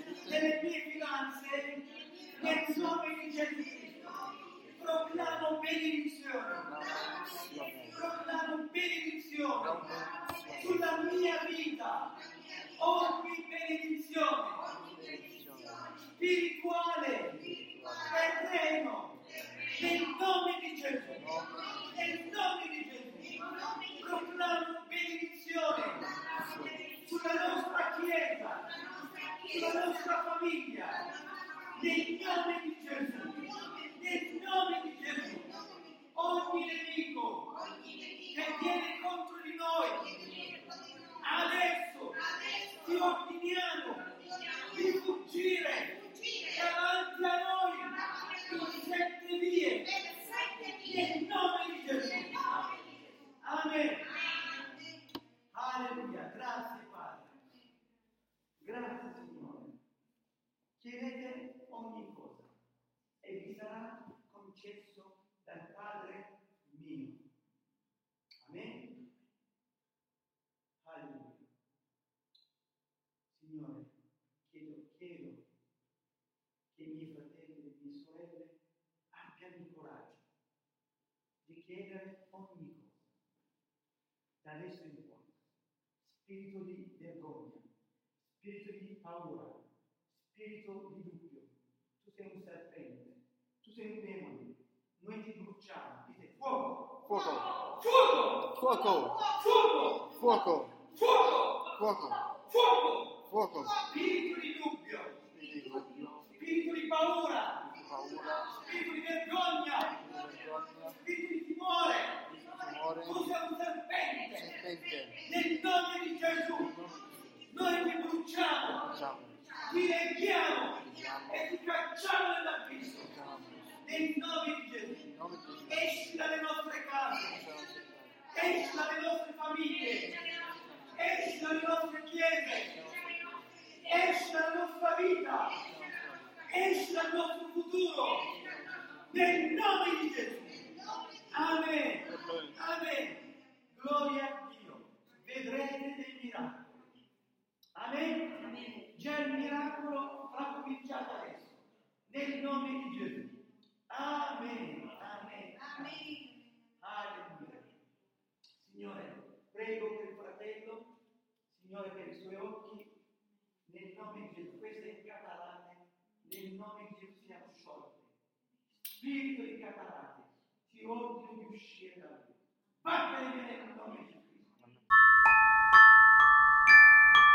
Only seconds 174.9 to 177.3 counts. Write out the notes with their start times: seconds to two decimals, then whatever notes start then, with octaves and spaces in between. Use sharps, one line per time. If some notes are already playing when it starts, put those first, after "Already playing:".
Already playing: C#6 E6 A6
175.26 A5
175.73 C#6 E6 A6
176.20 D6
176.67 A6 D7
177.15 D6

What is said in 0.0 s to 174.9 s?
nelle mie finanze, nel nome di Gesù. Proclamo benedizione, proclamo benedizione sulla mia vita, ogni benedizione spirituale, terreno, nel nome di Gesù, nel nome di Gesù. Proclamo benedizione sulla nostra chiesa, sulla nostra famiglia, nel nome di Gesù, nel nome di Gesù. Ogni nemico che viene contro di noi, adesso ti ordiniamo di fuggire davanti a noi in sette vie, nel nome di Gesù. Amen. Alleluia, grazie Padre. Grazie Signore. Chiedete ogni cosa e vi sarà concesso dal Padre mio. Amen. Alleluia. Signore, chiedo, chiedo che i miei fratelli e le mie sorelle abbiano il coraggio di chiedere ogni cosa da adesso in poi. Spirito di vergogna, spirito di paura, spirito di dubbio. Tu sei un serpente, tu sei un demone. Noi ti bruciamo, dite fuoco, Fuoco, fuoco, fuoco, fuoco, fuoco, fuoco, fuoco, fuoco. fuoco, Spirito di dubbio, spirito di paura, spirito di vergogna, spirito di timore. Tu sei un serpente. serpente, Nel nome di Gesù, noi ti bruciamo, facciamo, ti leghiamo e ti cacciamo nell'abisso. facciamo, Nel nome di Gesù, esci dalle nostre case, esci dalle nostre famiglie, esci dalle nostre chiese, esci dalla nostra vita, esci dal nostro futuro. Nel nome di Gesù. Amen. Amen. Gloria a Dio. vedrete dei miracoli. Amen? Amen. Già il miracolo ha cominciato adesso, nel nome di Gesù. Amen. Amen. Amen. Alleluia. Signore, prego per il fratello, Signore per i suoi occhi, nel nome di Gesù. Queste in catalane, nel nome di Gesù siamo sciolte. Spirito di catalane, ti ordino di uscire da lui. Vattene via nel nome di Cristo.